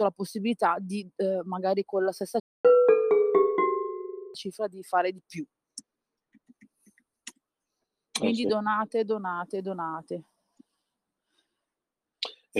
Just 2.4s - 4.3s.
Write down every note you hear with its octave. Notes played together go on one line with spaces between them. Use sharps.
B4
A4
G#4
G4
F#4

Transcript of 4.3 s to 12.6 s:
cifra di fare di più. Quindi sì. donate, donate, donate. È